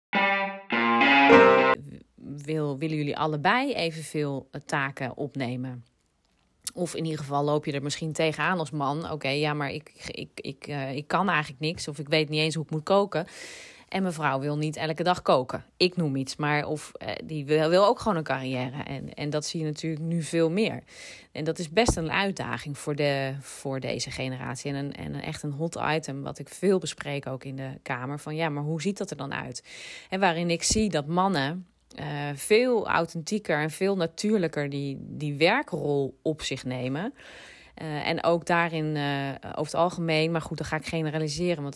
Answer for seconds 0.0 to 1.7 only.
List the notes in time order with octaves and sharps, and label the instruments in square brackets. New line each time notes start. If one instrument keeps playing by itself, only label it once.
[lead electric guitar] G3
A#2
C#3
[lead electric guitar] C3 [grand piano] G3 C4 G4 A#4
[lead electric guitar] C3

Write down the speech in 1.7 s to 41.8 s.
wil, willen jullie allebei evenveel taken opnemen. Of in ieder geval loop je er misschien tegenaan als man. Oké, ja, maar ik, ik, ik, ik kan eigenlijk niks. Of ik weet niet eens hoe ik moet koken. En mevrouw wil niet elke dag koken. Ik noem iets. Maar of uh, die wil, wil ook gewoon een carrière. En, en dat zie je natuurlijk nu veel meer. En dat is best een uitdaging voor, de, voor deze generatie. En, een, en echt een hot item. Wat ik veel bespreek ook in de Kamer. Van ja, maar hoe ziet dat er dan uit? En waarin ik zie dat mannen uh, veel authentieker en veel natuurlijker die, die werkrol op zich nemen. Uh, en ook daarin uh, over het algemeen, maar goed, dan ga ik generaliseren, want